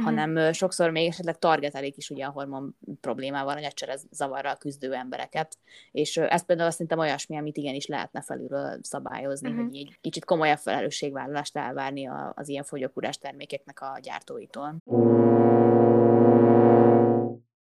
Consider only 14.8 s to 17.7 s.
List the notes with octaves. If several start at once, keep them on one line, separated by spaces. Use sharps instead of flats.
A#2 C#3 B3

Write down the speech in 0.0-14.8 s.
hanem sokszor még esetleg targetelik is ugye a hormon problémával, a zavarral küzdő embereket, és ez például szerintem olyasmi, amit igenis lehetne felülről szabályozni, uh-huh. hogy egy kicsit komolyabb felelősségvállalást elvárni az ilyen fogyókúrás termékeknek a gyártóitól.